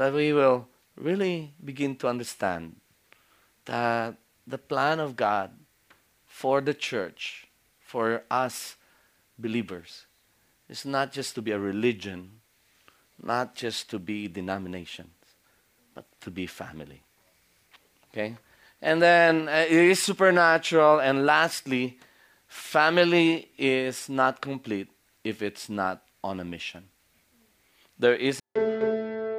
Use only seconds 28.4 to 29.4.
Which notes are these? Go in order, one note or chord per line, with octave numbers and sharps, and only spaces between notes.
A3
A3